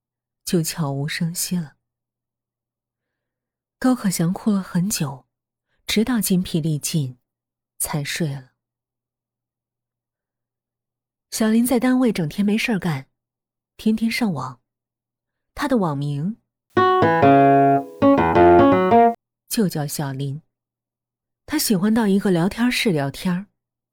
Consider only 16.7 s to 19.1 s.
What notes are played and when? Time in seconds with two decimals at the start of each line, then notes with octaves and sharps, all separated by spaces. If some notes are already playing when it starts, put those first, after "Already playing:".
16.77 F#4
17.02 E3
17.22 C#3
18.02 C#4
18.18 E2
18.35 F2
18.59 C#4
18.72 F#3
18.91 A#3